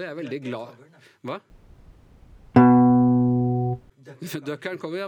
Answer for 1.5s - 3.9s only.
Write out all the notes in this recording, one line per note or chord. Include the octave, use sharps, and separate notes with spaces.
B2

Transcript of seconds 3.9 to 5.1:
Døkkeren kommer, ja.